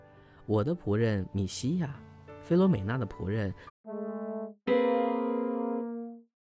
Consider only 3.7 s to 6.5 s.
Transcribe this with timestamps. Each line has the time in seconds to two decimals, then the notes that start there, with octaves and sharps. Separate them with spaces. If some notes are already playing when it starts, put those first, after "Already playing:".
3.86 G#3 A3
4.67 A#3 C4 G#4 B4